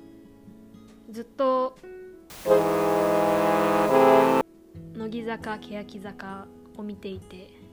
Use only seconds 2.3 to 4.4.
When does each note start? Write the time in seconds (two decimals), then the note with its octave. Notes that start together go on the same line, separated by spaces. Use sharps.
2.46 G#2 E3 G#3 G#4 C5
3.89 C3 E3 A3 C4 E4 G#4